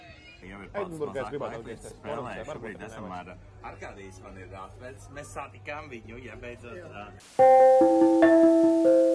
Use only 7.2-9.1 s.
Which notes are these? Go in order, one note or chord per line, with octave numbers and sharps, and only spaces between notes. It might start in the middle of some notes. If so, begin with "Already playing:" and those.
C5 G5
C5
E4
E4
E4 E5
E4
E4
C5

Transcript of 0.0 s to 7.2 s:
Ir Edinburgā es gribētu atgriezties. spēlē. Florence, varbūt Šobrīd esam ar Arkādijas man ir atvedis. Mēs satikām viņu, ja beidzot